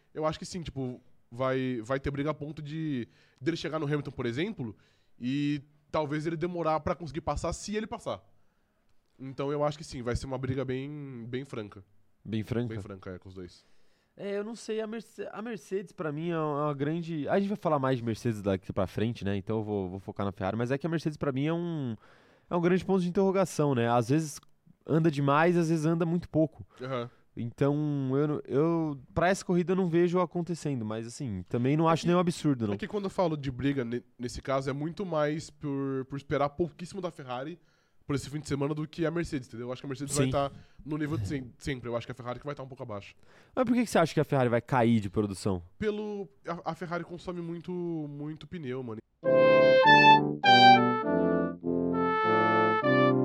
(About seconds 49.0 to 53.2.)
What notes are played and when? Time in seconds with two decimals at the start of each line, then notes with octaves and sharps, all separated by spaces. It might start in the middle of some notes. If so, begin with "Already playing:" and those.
49.23 D2 C3 E3 C5
49.83 D2 D3 G3 A5
50.43 B2 G3 B3 G5
50.74 A4
51.02 F2 E3 A3 D4
51.63 F2 C3 F3
51.92 A4
52.22 A2 F3 A3 D4
52.82 C3 G3 D4 F4 D5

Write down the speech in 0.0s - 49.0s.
eu acho que sim, tipo, vai, vai ter briga a ponto de dele chegar no Hamilton, por exemplo, e talvez ele demorar pra conseguir passar se ele passar. Então eu acho que sim, vai ser uma briga bem, bem franca. Bem franca. Bem franca, é, com os dois. É, eu não sei, a, Merce- a Mercedes pra mim é uma grande... A gente vai falar mais de Mercedes daqui pra frente, né? Então eu vou, vou focar na Ferrari, mas é que a Mercedes pra mim é um, é um grande ponto de interrogação, né? Às vezes anda demais, às vezes anda muito pouco. Aham. Então, eu, eu pra essa corrida eu não vejo acontecendo, mas assim, também não acho que- nenhum absurdo, não. É que quando eu falo de briga ne- nesse caso, é muito mais por, por esperar pouquíssimo da Ferrari por esse fim de semana do que a Mercedes, entendeu? Eu acho que a Mercedes vai Sim. estar no nível de sem- sempre. Eu acho que a Ferrari que vai estar um pouco abaixo. Mas por que, que você acha que a Ferrari vai cair de produção? Pelo. A, a Ferrari consome muito, muito pneu, mano.